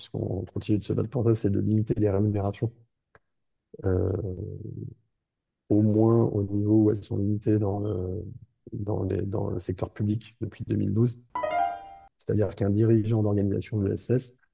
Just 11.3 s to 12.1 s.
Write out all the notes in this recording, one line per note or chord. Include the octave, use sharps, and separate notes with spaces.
B5
D#5
F5
G5